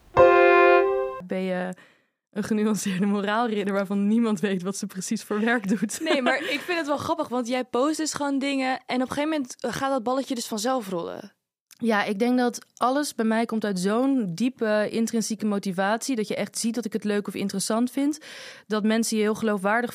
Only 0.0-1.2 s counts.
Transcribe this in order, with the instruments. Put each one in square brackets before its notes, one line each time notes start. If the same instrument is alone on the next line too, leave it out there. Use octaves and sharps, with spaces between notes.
[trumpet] F4 [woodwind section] G4 [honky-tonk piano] C5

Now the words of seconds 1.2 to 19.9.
ben je een genuanceerde moraalridder waarvan niemand weet wat ze precies voor werk doet. Nee, maar ik vind het wel grappig, want jij post dus gewoon dingen en op een gegeven moment gaat dat balletje dus vanzelf rollen. Ja, ik denk dat alles bij mij komt uit zo'n diepe intrinsieke motivatie. Dat je echt ziet dat ik het leuk of interessant vind. Dat mensen je heel geloofwaardig